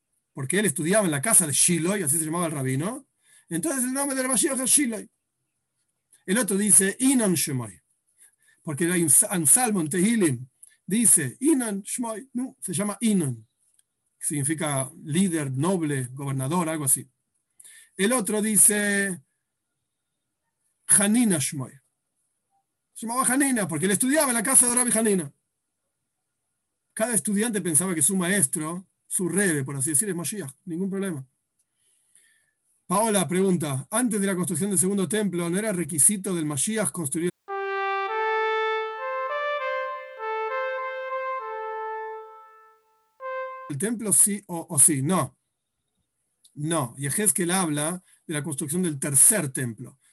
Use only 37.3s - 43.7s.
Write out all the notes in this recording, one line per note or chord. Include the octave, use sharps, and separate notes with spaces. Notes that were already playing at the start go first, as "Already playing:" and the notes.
G4
A4
C5
D5
C5
A4
C5
C5
C5
A4
C5